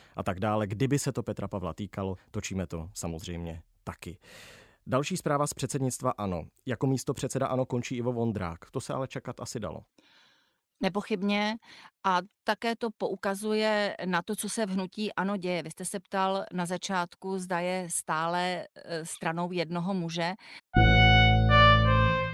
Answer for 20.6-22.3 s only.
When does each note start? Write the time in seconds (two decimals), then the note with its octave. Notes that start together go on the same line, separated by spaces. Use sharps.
20.76 A1 F#5
21.50 D5
21.87 C5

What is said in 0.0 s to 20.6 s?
a tak dále. Kdyby se to Petra Pavla týkalo, točíme to samozřejmě taky. Další zpráva z předsednictva ANO. Jako místo předseda ANO končí Ivo Vondrák. To se ale čekat asi dalo. Nepochybně. A také to poukazuje na to, co se v hnutí ano děje. Vy jste se ptal na začátku, zda je stále e, stranou jednoho muže